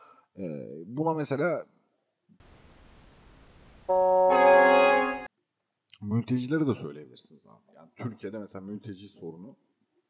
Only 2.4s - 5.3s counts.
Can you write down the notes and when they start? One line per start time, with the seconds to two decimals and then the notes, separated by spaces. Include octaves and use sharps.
3.89 F#3
4.29 C4 C#4 G#4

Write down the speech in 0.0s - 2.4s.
E, buna mesela